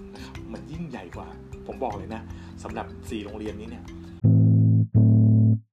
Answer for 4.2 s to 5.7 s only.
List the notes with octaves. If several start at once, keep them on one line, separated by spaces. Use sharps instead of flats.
A2 E3 A3 C4
A2 F#3 A3 C4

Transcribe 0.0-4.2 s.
นะครับมันยิ่งใหญ่กว่าผมบอกเลยนะ สำหรับ 4 โรงเรียนนี้เนี่ย